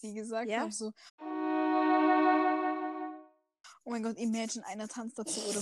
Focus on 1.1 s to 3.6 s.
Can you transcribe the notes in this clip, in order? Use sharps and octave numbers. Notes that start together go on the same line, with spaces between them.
D#4 F#4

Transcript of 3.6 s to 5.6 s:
oh mein Gott, imagine einer tanzt dazu oder